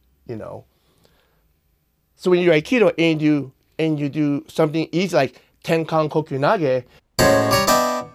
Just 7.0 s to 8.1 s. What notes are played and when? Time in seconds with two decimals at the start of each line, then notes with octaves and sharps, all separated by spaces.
7.19 A2 G#3 C#4 F#4 C5
7.51 G3 C#5 A#5
7.67 B3 D4 D#5 E5 G5